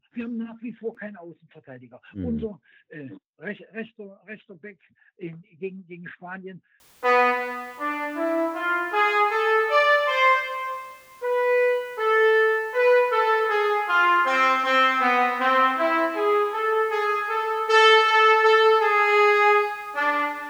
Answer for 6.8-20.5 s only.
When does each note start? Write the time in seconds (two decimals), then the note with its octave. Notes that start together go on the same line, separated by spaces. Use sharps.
7.03 B3
7.79 D4
8.16 E4
8.54 F4
8.92 G#4
9.31 A4
9.69 D5
10.07 C5
11.21 B4
11.97 A4
12.73 B4
13.11 A4
13.49 G#4
13.87 F4
14.25 C4
14.64 C4
15.01 B3
15.39 C4
15.78 E4
16.15 G#4
16.52 A4
16.91 G#4
17.29 A4
17.68 A4
18.05 A4
18.43 A4
18.81 G#4
19.95 D4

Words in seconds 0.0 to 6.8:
Wir haben nach wie vor keinen Außenverteidiger. Mhm. Unser äh, rechter, rechter Back in, gegen, gegen Spanien